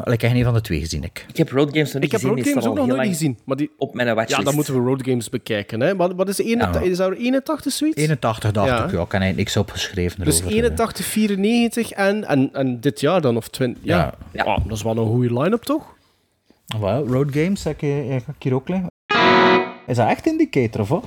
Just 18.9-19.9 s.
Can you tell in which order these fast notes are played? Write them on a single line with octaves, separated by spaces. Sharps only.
G#4 A#3 E4 F#3 B3